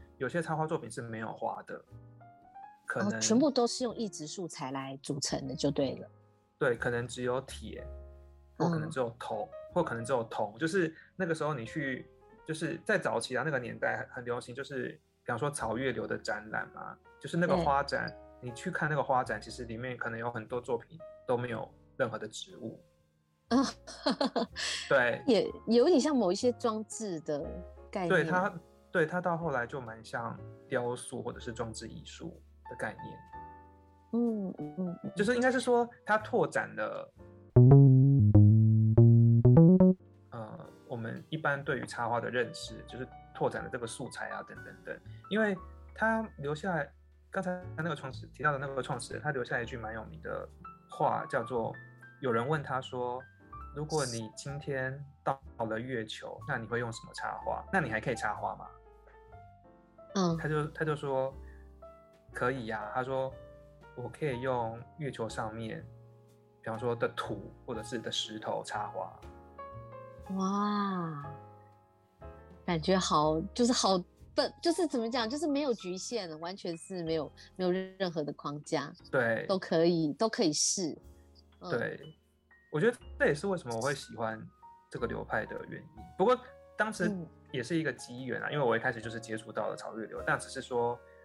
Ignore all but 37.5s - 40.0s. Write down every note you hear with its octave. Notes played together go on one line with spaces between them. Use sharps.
B2
C3
C#3
C3
C#3
G#2
G#2
A2
A#2
B2
E3
F#3
F#3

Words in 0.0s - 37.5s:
有些插花作品是没有花的，可能全部都是用异植素材来组成的，就对了。对，可能只有铁，或可能只有铜，或可能只有铜。就是那个时候你去，就是在早期啊那个年代很流行，就是比方说草月流的展览嘛，就是那个花展。你去看那个花展，其实里面可能有很多作品都没有任何的植物啊，对，也有点像某一些装置的概念。对它，对它到后来就蛮像雕塑或者是装置艺术的概念。嗯嗯，就是应该是说它拓展了